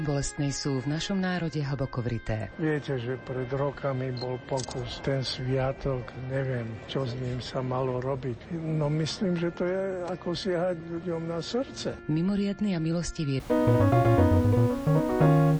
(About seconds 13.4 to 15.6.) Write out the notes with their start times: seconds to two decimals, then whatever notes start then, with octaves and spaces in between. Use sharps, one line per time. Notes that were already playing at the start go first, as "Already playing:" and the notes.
13.50 B3 D#4
13.67 A#2 B3
13.74 D#4
13.80 G#2 C#4
13.92 B2 C#4 F4
14.05 A#2 C#4 F4
14.18 F#2 B3 D#4
14.31 F#2 B3
14.44 G#2
14.52 A#2 B3
14.70 C#4
14.87 D#3 C#4
14.95 B3 D#4
15.09 F#4
15.20 D#3 C#4 F4